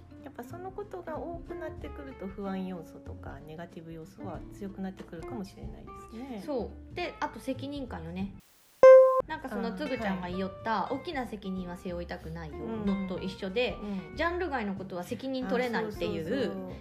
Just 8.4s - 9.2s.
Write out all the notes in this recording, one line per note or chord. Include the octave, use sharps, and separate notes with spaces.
C5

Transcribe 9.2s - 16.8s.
なんかそのうんつぐちゃんが言いよった、大きな責任は背負いたくないよ。うん。のと一緒で、うん。ジャンル外のことは責任取れないっていう。